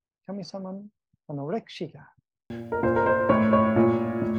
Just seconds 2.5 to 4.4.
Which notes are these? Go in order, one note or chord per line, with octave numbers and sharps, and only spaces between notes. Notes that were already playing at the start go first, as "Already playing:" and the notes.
Already playing: A#2
A#4
A#2 C5
A#4
C5
A2 C#5
C#5
A#2
A2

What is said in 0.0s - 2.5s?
神様のの歴史が、